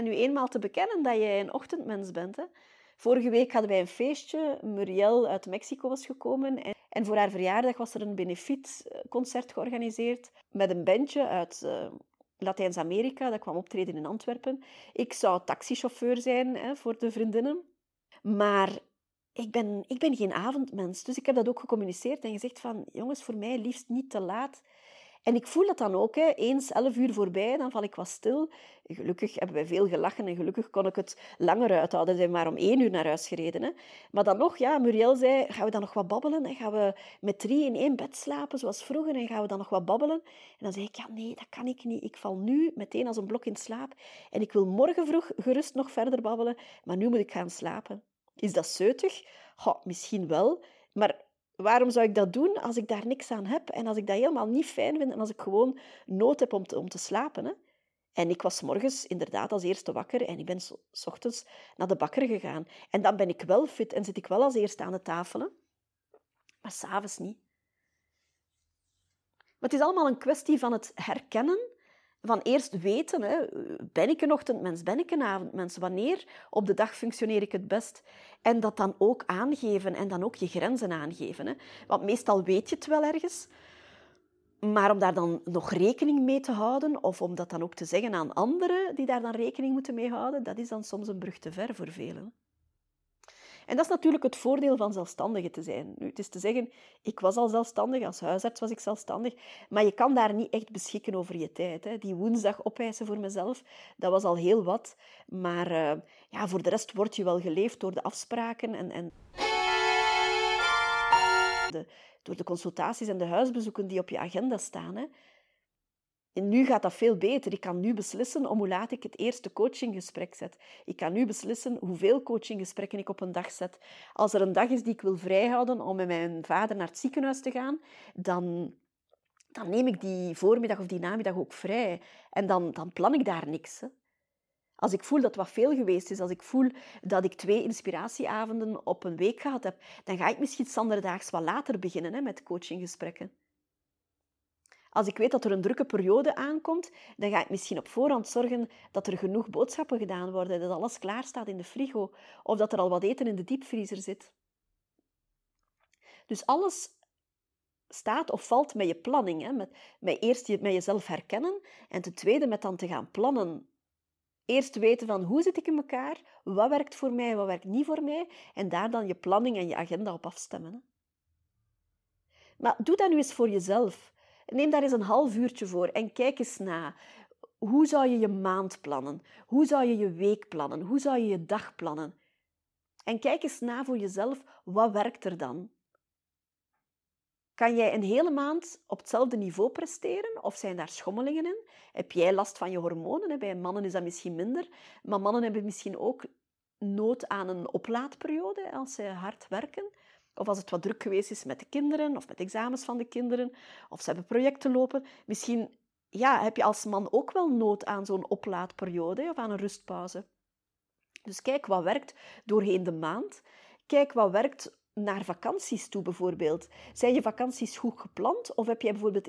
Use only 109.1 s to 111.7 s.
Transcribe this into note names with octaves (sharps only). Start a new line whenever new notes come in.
F#4 A4 G#5
F5 A5 B5
A#4 F5 A5 C6 D6
F#4 A#5 F6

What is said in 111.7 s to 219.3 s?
de, door de consultaties en de huisbezoeken die op je agenda staan. Hè. En nu gaat dat veel beter. Ik kan nu beslissen om hoe laat ik het eerste coachinggesprek zet. Ik kan nu beslissen hoeveel coachinggesprekken ik op een dag zet. Als er een dag is die ik wil vrijhouden om met mijn vader naar het ziekenhuis te gaan, dan, dan neem ik die voormiddag of die namiddag ook vrij. En dan, dan plan ik daar niks. Als ik voel dat wat veel geweest is, als ik voel dat ik twee inspiratieavonden op een week gehad heb, dan ga ik misschien standaardaags wat later beginnen hè, met coachinggesprekken. Als ik weet dat er een drukke periode aankomt, dan ga ik misschien op voorhand zorgen dat er genoeg boodschappen gedaan worden, dat alles klaar staat in de frigo, of dat er al wat eten in de diepvriezer zit. Dus alles staat of valt met je planning. Hè? Met, met eerst je, met jezelf herkennen en ten tweede met dan te gaan plannen. Eerst weten van hoe zit ik in elkaar, wat werkt voor mij, wat werkt niet voor mij, en daar dan je planning en je agenda op afstemmen. Hè? Maar doe dat nu eens voor jezelf. Neem daar eens een half uurtje voor en kijk eens na. Hoe zou je je maand plannen? Hoe zou je je week plannen? Hoe zou je je dag plannen? En kijk eens na voor jezelf, wat werkt er dan? Kan jij een hele maand op hetzelfde niveau presteren of zijn daar schommelingen in? Heb jij last van je hormonen? Bij mannen is dat misschien minder, maar mannen hebben misschien ook nood aan een oplaadperiode als ze hard werken. Of als het wat druk geweest is met de kinderen of met examens van de kinderen, of ze hebben projecten lopen. Misschien ja, heb je als man ook wel nood aan zo'n oplaadperiode of aan een rustpauze. Dus kijk wat werkt doorheen de maand. Kijk wat werkt naar vakanties toe bijvoorbeeld. Zijn je vakanties goed gepland? Of heb jij bijvoorbeeld